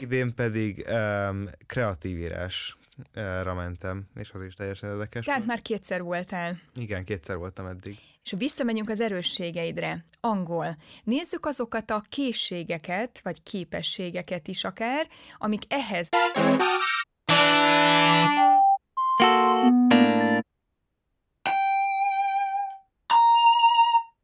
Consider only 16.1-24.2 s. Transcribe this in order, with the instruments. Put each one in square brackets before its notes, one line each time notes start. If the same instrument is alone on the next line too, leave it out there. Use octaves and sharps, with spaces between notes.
[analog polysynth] F4 A#4 F5 A5 B5 F6
E3 G#3 C4 C#5
F#4 G5 A5 D6 D#6 F6
D6 E6 F6 G6 A#6 C#7
[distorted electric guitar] E3 [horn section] D4
[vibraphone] G5
[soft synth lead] C6
[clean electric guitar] A#3 F#4 A4
[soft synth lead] B3
[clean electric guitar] A2 A#3 D4
[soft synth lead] A6
[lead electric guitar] G5
A#5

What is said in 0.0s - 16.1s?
Idén pedig um, kreatív írásra mentem, és az is teljesen érdekes. Tehát már kétszer voltál. Igen, kétszer voltam eddig. És visszamegyünk az erősségeidre, angol, nézzük azokat a készségeket, vagy képességeket is akár, amik ehhez